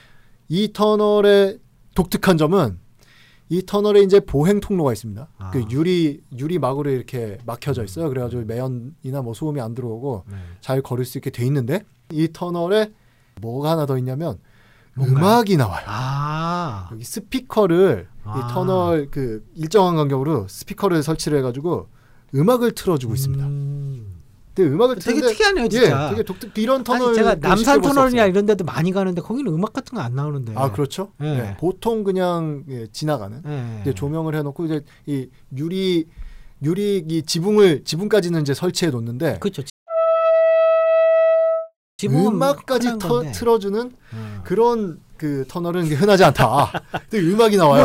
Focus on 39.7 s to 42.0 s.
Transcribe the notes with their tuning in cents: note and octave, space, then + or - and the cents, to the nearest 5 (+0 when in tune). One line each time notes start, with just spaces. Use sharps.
E5 -20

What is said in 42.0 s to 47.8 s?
음악까지 터. 틀어주는 음. 그런 그 터널은 흔하지 않다. 근데 음악이 나와요.